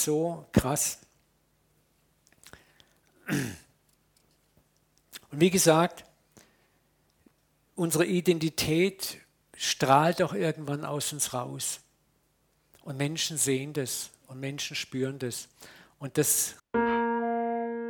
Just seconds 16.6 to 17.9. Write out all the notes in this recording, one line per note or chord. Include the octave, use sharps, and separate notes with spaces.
A#3 A#5
F5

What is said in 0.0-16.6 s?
so krass. Und wie gesagt, unsere Identität strahlt auch irgendwann aus uns raus. Und Menschen sehen das. Und Menschen spüren das. Und das